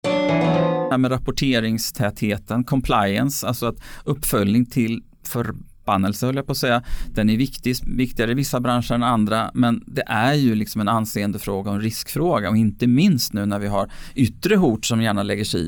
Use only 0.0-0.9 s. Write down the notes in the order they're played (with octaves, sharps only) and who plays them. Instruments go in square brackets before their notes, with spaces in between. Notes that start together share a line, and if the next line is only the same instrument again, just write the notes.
[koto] F#3 [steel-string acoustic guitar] D4
[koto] E3
[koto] F#3 [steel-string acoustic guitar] B3
[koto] F3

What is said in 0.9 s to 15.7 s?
här med rapporteringstätheten, compliance, alltså att uppföljning till för förbannelse höll jag på att säga. Den är viktig, viktigare i vissa branscher än andra men det är ju liksom en anseendefråga och en riskfråga och inte minst nu när vi har yttre hot som gärna lägger sig